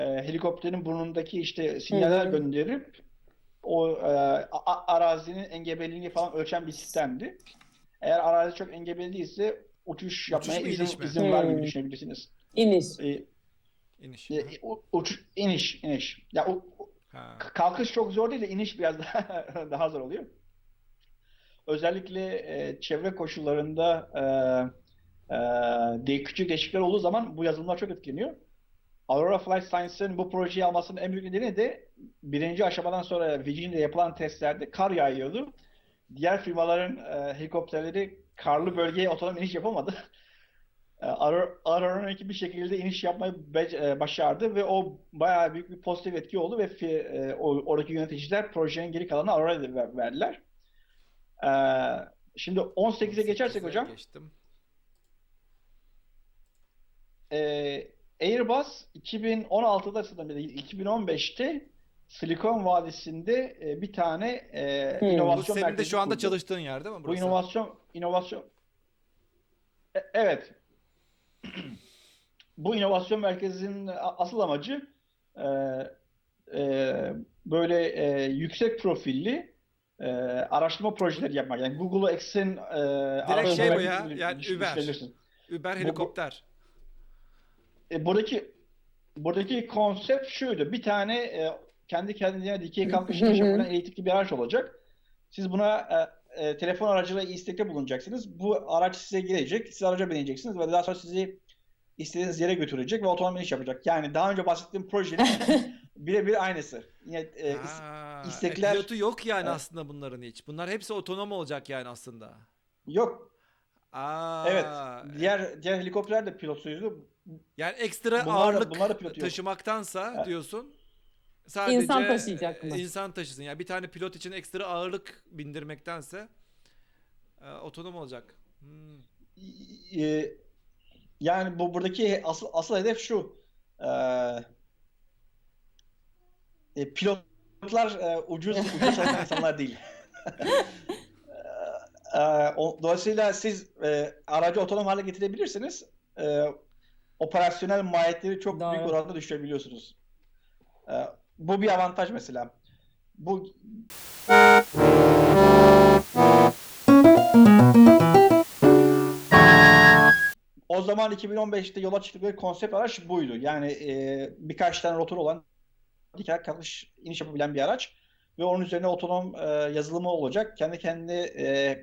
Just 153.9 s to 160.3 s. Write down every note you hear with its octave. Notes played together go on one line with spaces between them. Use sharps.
G#3 A#4 F#5
D#2 A#2 D3 D#3
D2 G3
A#2 E3 B3
C#4
E4
F5
A#3
G#3
B2
A#3
E4
E3
G4
E4
C#3 D4 F#4
A#1 D#2 D3 A3 A#5 C#6 G#6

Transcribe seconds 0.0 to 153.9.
helikopterin burnundaki işte sinyaller gönderip o e, a- arazinin engebeliliğini falan ölçen bir sistemdi. Eğer arazi çok engebeli değilse uçuş yapmaya mu, izin, mi? izin var gibi Hmm. düşünebilirsiniz. İniş. E, İniş. e, u- uçuş, iniş, iniş. Ya o, Ha. kalkış çok zor değil de iniş biraz daha daha zor oluyor. Özellikle e, çevre koşullarında e, e, de, küçük değişiklikler olduğu zaman bu yazılımlar çok etkileniyor. Aurora Flight Science'ın bu projeyi almasının en büyük nedeni de birinci aşamadan sonra Virginia'da yapılan testlerde kar yağıyordu. Diğer firmaların e, helikopterleri karlı bölgeye otonom iniş yapamadı. E, Aurora- Aurora'nın ekibi bir şekilde iniş yapmayı e, başardı ve o bayağı büyük bir pozitif etki oldu ve e, oradaki yöneticiler projenin geri kalanını Aurora'ya ver- verdiler. Şimdi 18'e geçersek 18'e hocam. Geçtim. Ee, Airbus 2016'da sanırım ya da 2015'te Silikon Vadisi'nde e, bir tane e, Hmm. Bu inovasyon senin de şu anda kurdu. çalıştığın yer değil mi Bu burası? inovasyon inovasyon E- evet. Bu inovasyon merkezinin asıl amacı e, e, böyle e, yüksek profilli e, araştırma projeleri yapmak. Yani Google'u X'in e, araştırma şey bu ya, yani Uber. Uber Bu- helikopter. E, buradaki buradaki konsept şuydu. Bir tane e, kendi kendine dikey kalkış yapabilen elektrikli bir araç olacak. Siz buna e, e, telefon aracılığıyla istekte bulunacaksınız. Bu araç size gelecek. Siz araca bineceksiniz ve daha sonra sizi istediğiniz yere götürecek ve otonom iniş yapacak. Yani daha önce bahsettiğim projenin birebir aynısı. Yine e, Ha, istekler- e, pilotu yok yani Evet. aslında bunların hiç. Bunlar hepsi otonom olacak yani aslında. yok. Aa, Evet. Diğer diğer helikopterler de pilotsuzdu. Yani ekstra Bunlar- ağırlık bunlar taşımaktansa Evet. diyorsun. Sadece İnsan taşıyacak mı? e, İnsan taşısın. Yani bir tane pilot için ekstra ağırlık bindirmektense e, otonom olacak. Hmm. E, yani bu buradaki asıl asıl hedef şu. E, e, pilotlar e, ucuz ucuz çalışan insanlar değil. E, o- dolayısıyla siz e, aracı otonom hale getirebilirsiniz. E, operasyonel maliyetleri çok Doğru. büyük oranda düşürebiliyorsunuz. E, bu bir avantaj mesela. Bu